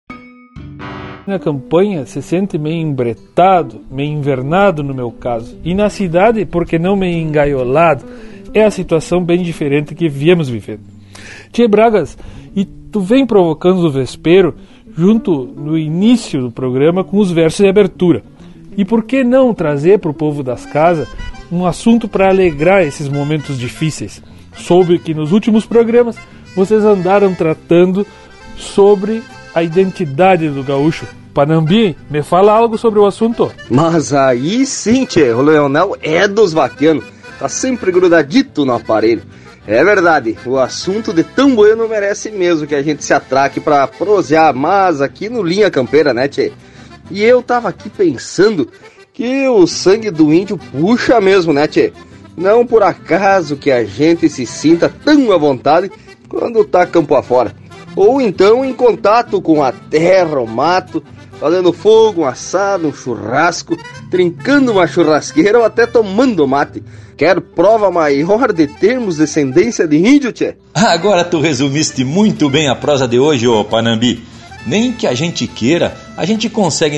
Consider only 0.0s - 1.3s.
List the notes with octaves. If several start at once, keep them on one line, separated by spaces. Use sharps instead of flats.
B3 D#6 C#7
C#2 F#2 D4
B1 G2 B2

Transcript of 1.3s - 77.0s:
na campanha se sente meio embretado, meio invernado no meu caso. E na cidade, porque não meio engaiolado, é a situação bem diferente que viemos vivendo. Tia Bragas, e tu vem provocando o vespeiro junto no início do programa com os versos de abertura. E por que não trazer para o povo das casas um assunto para alegrar esses momentos difíceis? Soube que nos últimos programas vocês andaram tratando sobre a identidade do gaúcho. Panambi, me fala algo sobre o assunto. Mas aí sim, tchê, o Leonel é dos vaquianos. Tá sempre grudadito no aparelho. É verdade, o assunto de tão bueno merece mesmo que a gente se atraque para prosear mais aqui no Linha Campeira, né, tchê? E eu tava aqui pensando que o sangue do índio puxa mesmo, né, tchê? Não por acaso que a gente se sinta tão à vontade quando tá campo afora. Ou então em contato com a terra, o mato, fazendo fogo, um assado, um churrasco, trincando uma churrasqueira ou até tomando mate. Quer prova maior de termos descendência de índio, tchê? Agora tu resumiste muito bem a prosa de hoje, ô Panambi. Nem que a gente queira, a gente consegue